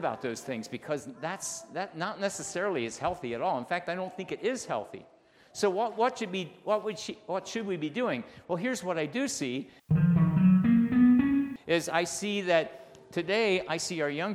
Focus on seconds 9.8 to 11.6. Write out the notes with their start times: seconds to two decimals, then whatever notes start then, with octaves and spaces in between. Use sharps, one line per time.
9.91 D#3
9.95 F3
10.16 D#3
10.36 F#3
10.64 A#3
10.92 B3
11.19 C#4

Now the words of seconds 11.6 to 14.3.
is I see that today I see our young